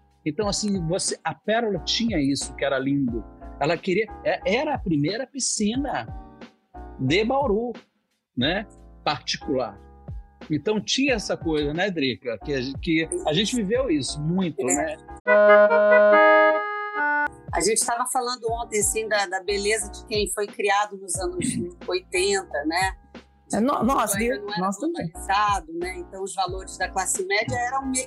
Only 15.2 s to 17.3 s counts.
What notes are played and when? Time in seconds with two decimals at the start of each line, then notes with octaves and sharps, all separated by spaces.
15.27 G#3 B4
15.48 G#4
15.69 G#3 A#4
15.91 B4
16.12 D#4 G#4
16.54 G#4
16.96 D4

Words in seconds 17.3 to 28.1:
A gente estava falando ontem assim da, da, beleza de quem foi criado nos anos 80, né? É, no, nós, viu? Nós né? Então os valores da classe média eram,